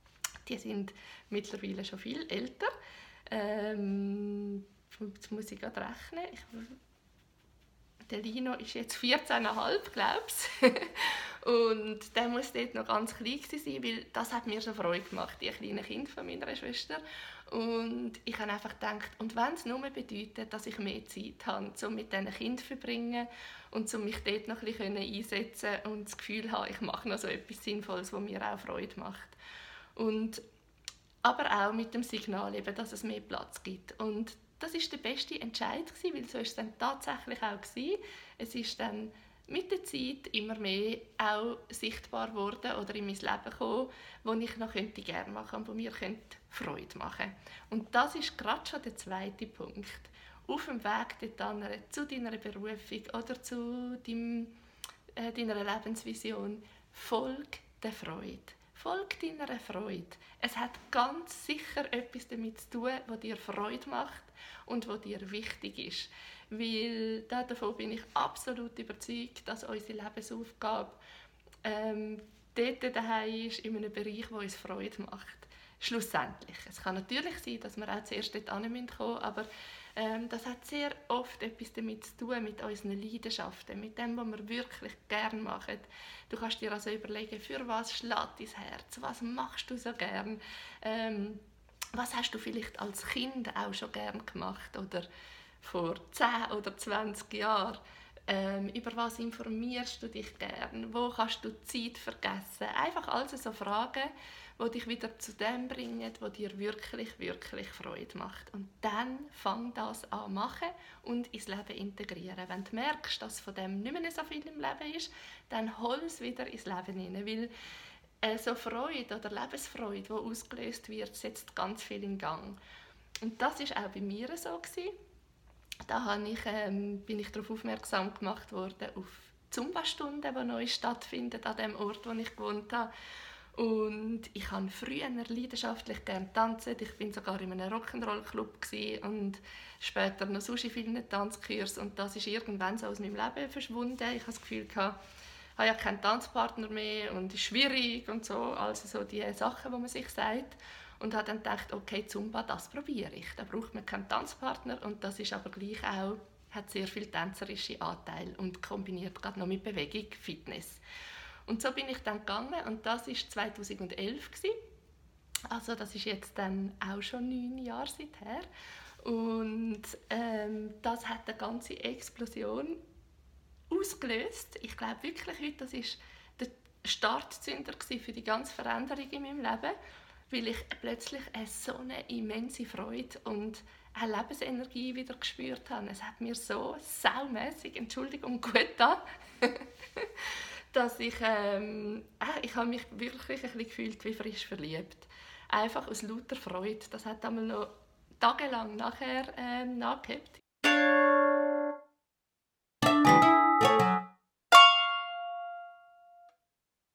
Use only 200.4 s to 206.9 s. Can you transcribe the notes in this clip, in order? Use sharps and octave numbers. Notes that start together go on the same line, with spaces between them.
D4 C#5 F5
D4 E5
D2 E3 G3 G#5 D#6 B6
E4 E6
A3 F#4 C#5
F#3
F5 C#6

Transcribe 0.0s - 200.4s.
Die sind mittlerweile schon viel älter. Ähm, jetzt muss ich gerade rechnen. Ich, der Lino ist jetzt 14,5, glaube ich. und der muss dort noch ganz klein sein, weil das hat mir so Freude gemacht, die kleinen Kinder von meiner Schwester. Und ich habe einfach gedacht, und wenn es nur bedeutet, dass ich mehr Zeit habe, um mit diesen Kindern zu verbringen und um mich dort noch ein bisschen einsetzen und das Gefühl habe, ich mache noch so etwas Sinnvolles, was mir auch Freude macht. Und aber auch mit dem Signal, eben, dass es mehr Platz gibt. Und das ist der beste Entscheid gewesen, weil so ist es dann tatsächlich auch gewesen. Es ist dann mit der Zeit immer mehr auch sichtbar geworden oder in mein Leben gekommen, wo ich noch könnte gerne machen und wo mir könnte Freude machen. Und das ist gerade schon der zweite Punkt. Auf dem Weg dorthin, zu deiner Berufung oder zu deinem, äh, deiner Lebensvision, folg der Freude. Folg deiner Freude. Es hat ganz sicher etwas damit zu tun, was dir Freude macht und was dir wichtig ist. Weil davon bin ich absolut überzeugt, dass unsere Lebensaufgabe ähm, dort daheim ist, in einem Bereich, wo uns Freude macht schlussendlich. Es kann natürlich sein, dass wir auch zuerst dort kommen aber ähm, das hat sehr oft etwas damit zu tun, mit unseren Leidenschaften, mit dem, was wir wirklich gerne machen. Du kannst dir also überlegen, für was schlägt dein Herz, was machst du so gern, ähm, was hast du vielleicht als Kind auch schon gern gemacht oder vor 10 oder 20 Jahren. Ähm, über was informierst du dich gern? Wo kannst du Zeit vergessen? Einfach also so Fragen, die dich wieder zu dem bringen, wo dir wirklich, wirklich Freude macht. Und dann fang das an machen und ins Leben integrieren. Wenn du merkst, dass von dem nicht mehr so viel im Leben ist, dann hol es wieder ins Leben hinein, weil äh, so Freude oder Lebensfreude, die ausgelöst wird, setzt ganz viel in Gang. Und das ist auch bei mir so gewesen da ich, ähm, bin ich darauf aufmerksam gemacht worden, auf Zumba-Stunden, die neu stattfinden an dem Ort, wo ich gewohnt habe. Und ich habe früher leidenschaftlich gerne tanzen. Ich bin sogar in einem Rock'n'Roll-Club und später noch Sushi vielen Tanzkurs. Und das ist irgendwann so aus meinem Leben verschwunden. Ich habe das Gefühl ich habe ja keinen Tanzpartner mehr und es ist schwierig und so. Also so die Sachen, die man sich sagt und habe dann gedacht, okay, Zumba, das probiere ich. Da braucht man keinen Tanzpartner und das ist aber gleich auch, hat sehr viel tänzerische Anteil und kombiniert gerade noch mit Bewegung, Fitness. Und so bin ich dann gegangen und das ist 2011 gewesen. Also das ist jetzt dann auch schon neun Jahre seither. Und ähm, das hat eine ganze Explosion ausgelöst. Ich glaube wirklich heute, das ist der Startzünder für die ganze Veränderung in meinem Leben weil ich plötzlich eine so eine immense Freude und eine Lebensenergie wieder gespürt habe. Es hat mir so saumässig, Entschuldigung, gut da, dass ich, ähm, äh, ich habe mich wirklich ein bisschen gefühlt wie frisch verliebt. Einfach aus lauter Freude. Das hat einmal noch tagelang nachher ähm, nachgehabt.